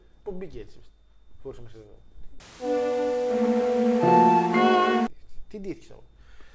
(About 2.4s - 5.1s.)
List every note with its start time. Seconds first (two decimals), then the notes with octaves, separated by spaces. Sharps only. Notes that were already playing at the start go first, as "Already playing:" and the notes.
2.61 B3 D4
3.25 A3 A#3
4.03 F3 F#4 A5
4.54 G#2 F#4 C7